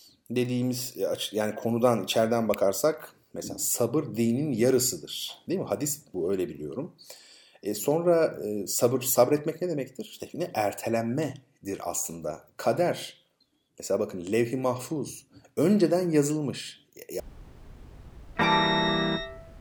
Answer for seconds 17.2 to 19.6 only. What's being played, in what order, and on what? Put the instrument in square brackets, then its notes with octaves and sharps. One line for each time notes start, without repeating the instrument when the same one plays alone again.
[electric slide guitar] E3 G3 A#3 [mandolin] G4 A5 D6 [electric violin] E5 A#6